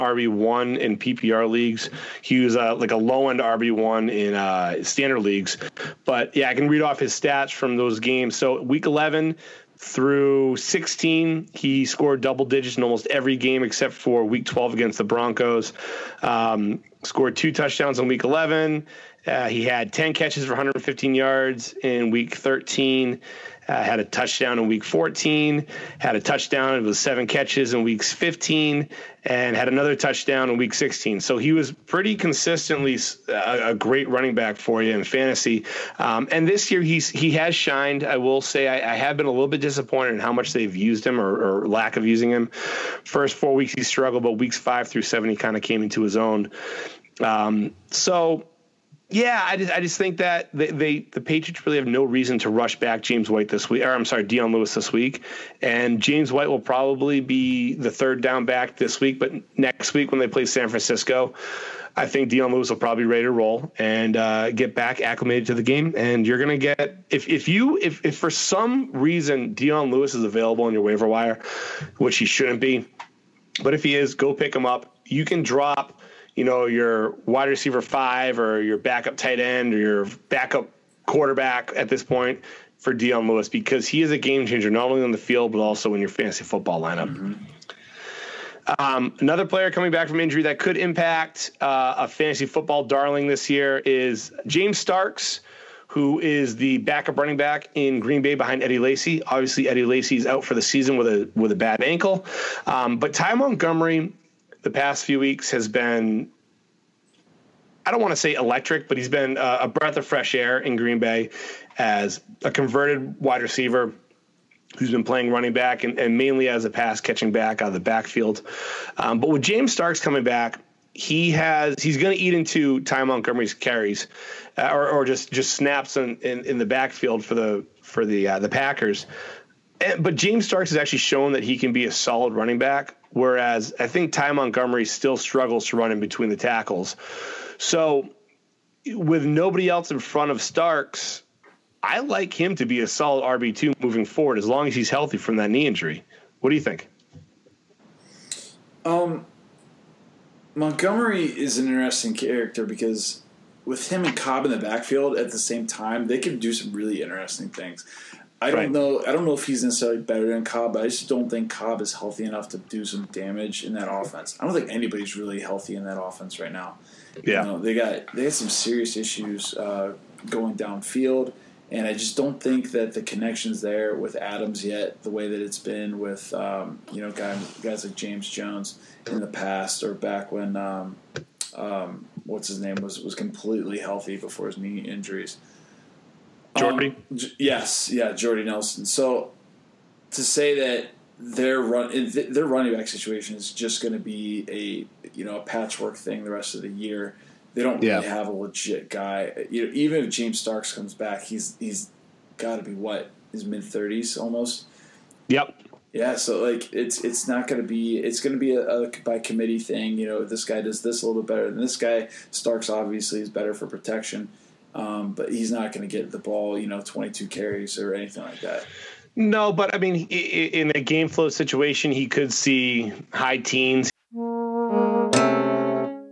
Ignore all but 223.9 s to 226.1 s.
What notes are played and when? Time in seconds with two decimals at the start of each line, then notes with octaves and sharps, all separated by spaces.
224.12 A#3
224.70 G#3
225.13 C3 A3 C#4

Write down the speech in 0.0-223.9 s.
RB one in PPR leagues. He was uh, like a low end RB one in uh, standard leagues. But yeah, I can read off his stats from those games. So week eleven through 16 he scored double digits in almost every game except for week 12 against the broncos um, scored two touchdowns in week 11. Uh, he had 10 catches for 115 yards in week 13 uh, had a touchdown in week 14, had a touchdown it was seven catches in weeks 15, and had another touchdown in week 16. So he was pretty consistently a, a great running back for you in fantasy. Um, and this year he's he has shined. I will say I, I, have been a little bit disappointed in how much they've used him or, or lack of using him. First four weeks he struggled, but weeks five through seven he kind of came into his own. Um, so yeah, I just I just think that they, they, the Patriots really have no reason to rush back James White this week. Or I'm sorry, Dion Lewis this week, and James White will probably be the third down back this week. But next week when they play San Francisco, I think Dion Lewis will probably ready to roll and uh, get back acclimated to the game. And you're gonna get if if you if if for some reason Dion Lewis is available on your waiver wire, which he shouldn't be, but if he is, go pick him up. You can drop you know, your wide receiver five or your backup tight end or your backup quarterback at this point for Dion Lewis because he is a game changer, not only on the field, but also in your fantasy football lineup. Mm-hmm. Um, another player coming back from injury that could impact uh, a fantasy football darling this year is James Starks, who is the backup running back in Green Bay behind Eddie Lacy. Obviously, Eddie Lacy is out for the season with a with a bad ankle, um, but Ty Montgomery the past few weeks has been I don't want to say electric, but he's been a breath of fresh air in Green Bay as a converted wide receiver who's been playing running back and, and mainly as a pass catching back out of the backfield. Um, but with James Starks coming back, he has he's going to eat into Ty Montgomery's carries, uh, or, or just just snaps in, in, in, the backfield for the for the uh, the Packers. And, but James Starks has actually shown that he can be a solid running back, whereas I think Ty Montgomery still struggles to run in between the tackles. So, with nobody else in front of Starks, I like him to be a solid RB two moving forward as long as he's healthy from that knee injury. What do you think? Um, Montgomery is an interesting character because with him and Cobb in the backfield at the same time, they can do some really interesting things. I don't right. know. I don't know if he's necessarily better than Cobb, but I just don't think Cobb is healthy enough to do some damage in that offense. I don't think anybody's really healthy in that offense right now. Yeah, you know, they got they had some serious issues uh, going downfield, and I just don't think that the connections there with Adams yet, the way that it's been with um, you know guys guys like James Jones in the past or back when um, um, what's his name was was completely healthy before his knee injuries. Jordy? Um, yes, yeah, Jordy Nelson. So to say that their run their running back situation is just going to be a you know a patchwork thing the rest of the year. They don't really yeah. have a legit guy. You know, even if James Starks comes back, he's he's got to be what his mid thirties almost. Yep. Yeah, so like it's it's not going to be it's going to be a, a, by committee thing. You know, this guy does this a little bit better than this guy. Starks obviously is better for protection. Um, but he's not going to get the ball, you know, 22 carries or anything like that. No, but I mean, in a game flow situation, he could see high teens.